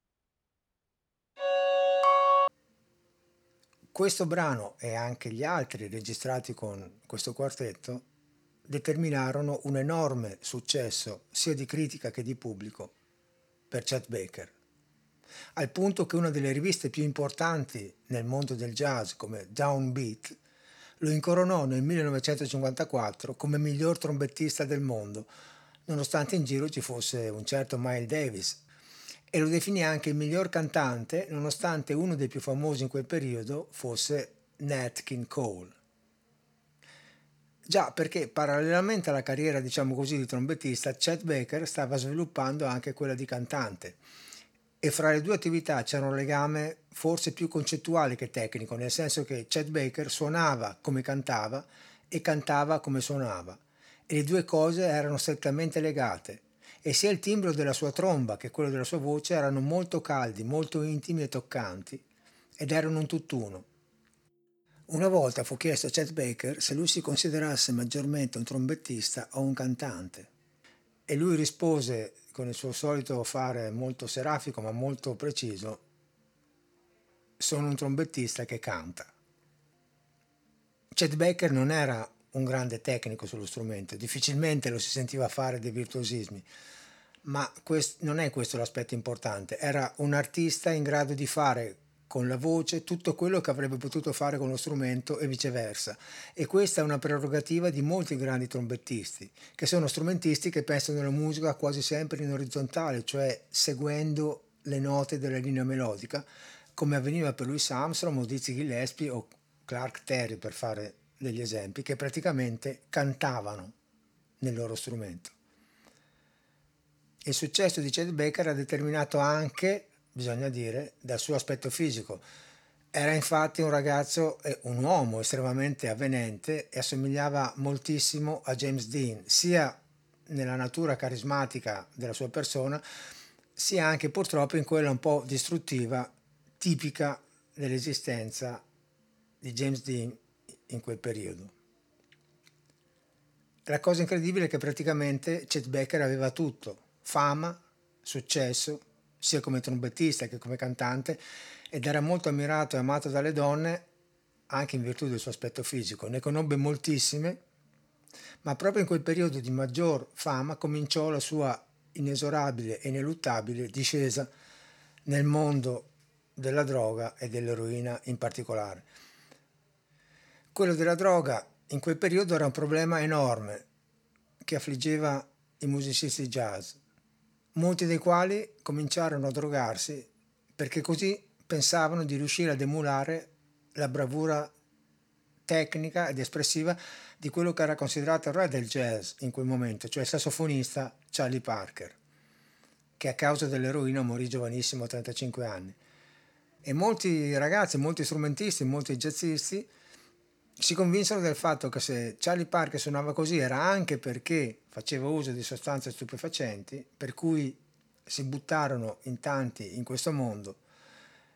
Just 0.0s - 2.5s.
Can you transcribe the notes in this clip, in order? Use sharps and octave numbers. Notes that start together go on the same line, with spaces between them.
C#5 F#5
C#6